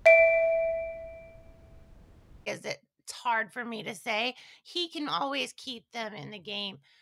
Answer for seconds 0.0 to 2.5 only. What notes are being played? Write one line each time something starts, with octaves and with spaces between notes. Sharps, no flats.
E5 D7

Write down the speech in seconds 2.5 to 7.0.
As it, it's hard for me to say, he can always keep them in the game,